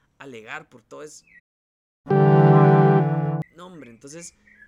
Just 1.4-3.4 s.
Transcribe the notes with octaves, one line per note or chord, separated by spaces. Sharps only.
D3 E3 G3 G4